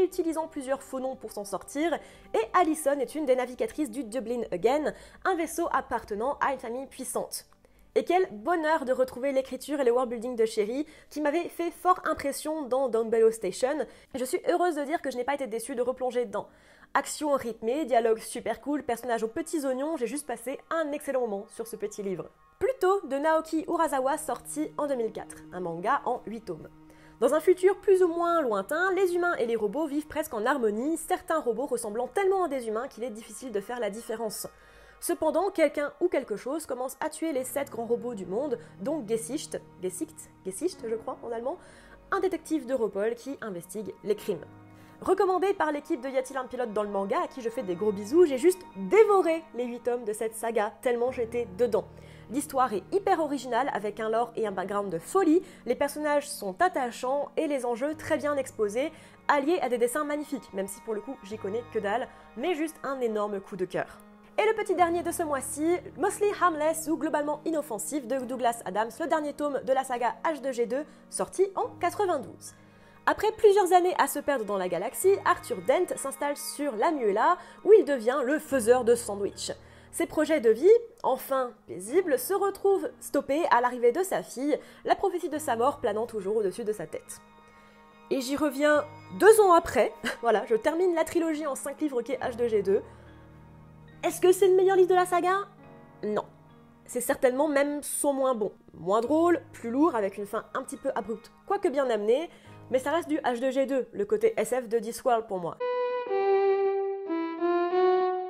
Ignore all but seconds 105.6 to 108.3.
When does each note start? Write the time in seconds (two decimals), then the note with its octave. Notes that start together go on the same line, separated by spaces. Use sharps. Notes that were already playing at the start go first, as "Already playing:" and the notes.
Already playing: B4
106.09 G4
107.08 E4
107.41 F4
107.73 F#4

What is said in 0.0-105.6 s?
utilisant plusieurs faux noms pour s'en sortir, et Allison est une des navigatrices du Dublin Again, un vaisseau appartenant à une famille puissante. Et quel bonheur de retrouver l'écriture et le worldbuilding de Sherry, qui m'avait fait fort impression dans Down Station. Je suis heureuse de dire que je n'ai pas été déçue de replonger dedans. Action rythmée, dialogue super cool, personnages aux petits oignons, j'ai juste passé un excellent moment sur ce petit livre. Plutôt de Naoki Urasawa sorti en 2004, un manga en 8 tomes. Dans un futur plus ou moins lointain, les humains et les robots vivent presque en harmonie, certains robots ressemblant tellement à des humains qu'il est difficile de faire la différence. Cependant, quelqu'un ou quelque chose commence à tuer les 7 grands robots du monde, dont Gesicht, Gesicht, Gesicht je crois en allemand, un détective d'Europol qui investigue les crimes. Recommandé par l'équipe de Y a-t-il un pilote dans le manga à qui je fais des gros bisous, j'ai juste dévoré les 8 tomes de cette saga tellement j'étais dedans. L'histoire est hyper originale avec un lore et un background de folie, les personnages sont attachants et les enjeux très bien exposés, alliés à des dessins magnifiques, même si pour le coup j'y connais que dalle, mais juste un énorme coup de cœur. Et le petit dernier de ce mois-ci, Mostly Harmless ou globalement inoffensif de Douglas Adams, le dernier tome de la saga H2G2, sorti en 92. Après plusieurs années à se perdre dans la galaxie, Arthur Dent s'installe sur la Muela où il devient le faiseur de sandwich. Ses projets de vie, enfin paisibles, se retrouvent stoppés à l'arrivée de sa fille, la prophétie de sa mort planant toujours au-dessus de sa tête. Et j'y reviens deux ans après, voilà, je termine la trilogie en cinq livres qui est H2G2. Est-ce que c'est le meilleur livre de la saga? Non. C'est certainement même son moins bon. Moins drôle, plus lourd, avec une fin un petit peu abrupte, quoique bien amenée, mais ça reste du H2G2, le côté SF de Discworld pour moi.